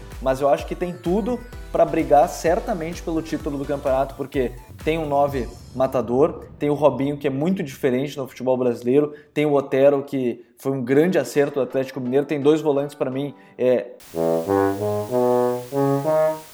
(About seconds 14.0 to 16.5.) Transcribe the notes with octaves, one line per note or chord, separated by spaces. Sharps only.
E2
G2
G#2
B2
C#3
D#3